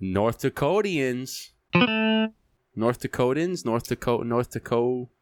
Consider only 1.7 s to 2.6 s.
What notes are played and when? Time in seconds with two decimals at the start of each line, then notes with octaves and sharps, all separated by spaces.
1.75 F3
1.81 B3
1.87 A3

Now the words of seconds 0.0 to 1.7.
North Dakotians,